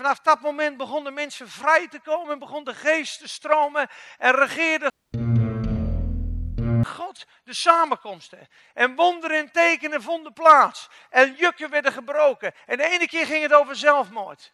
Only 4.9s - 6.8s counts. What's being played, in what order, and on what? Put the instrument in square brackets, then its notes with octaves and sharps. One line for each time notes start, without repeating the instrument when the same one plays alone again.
[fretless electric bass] A#2
A2
E1
A#2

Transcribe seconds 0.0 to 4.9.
vanaf dat moment begonnen mensen vrij te komen en begon de geest te stromen en regeerde